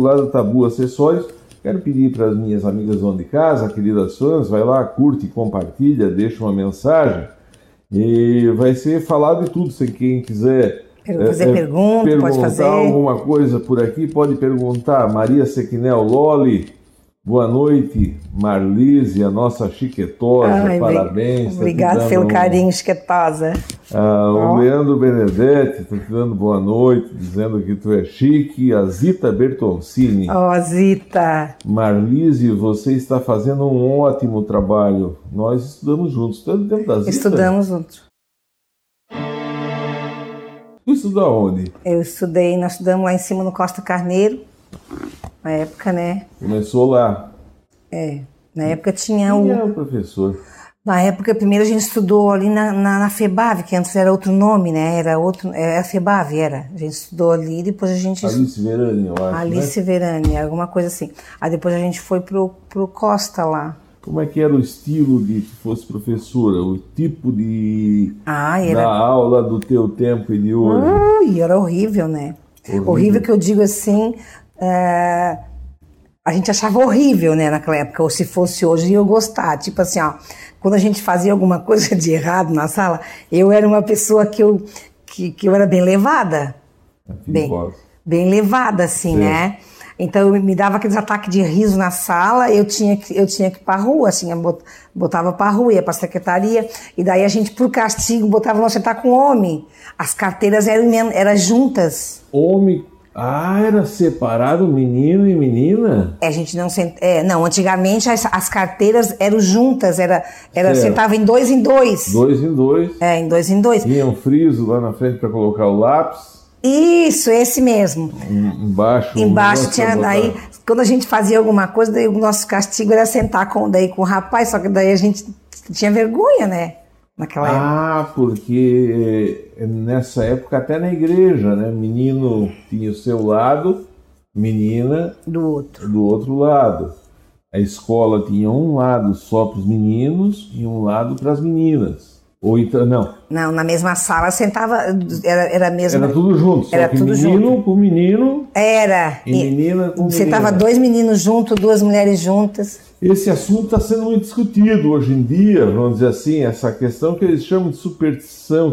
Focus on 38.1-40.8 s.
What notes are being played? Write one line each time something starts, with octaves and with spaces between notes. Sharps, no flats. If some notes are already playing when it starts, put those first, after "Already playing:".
D3 A#3 A4 E5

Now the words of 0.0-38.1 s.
lá do Tabu Acessórios. Quero pedir para as minhas amigas do de casa, queridas fãs, vai lá, curte, compartilha, deixa uma mensagem e vai ser falado de tudo. Se quem quiser fazer é, pergunta, pode fazer. alguma coisa por aqui, pode perguntar. Maria Sequinel Loli, boa noite. Marlise, a nossa chiquetosa, Ai, parabéns. Tá Obrigada pelo um... carinho, chiquetosa. Ah, o oh. Leandro Benedetti está te dando boa noite, dizendo que tu é chique. A Zita Bertoncini. Ó, oh, Zita. Marlise, você está fazendo um ótimo trabalho. Nós estudamos juntos. Tanto tempo da Zita. Estudamos juntos.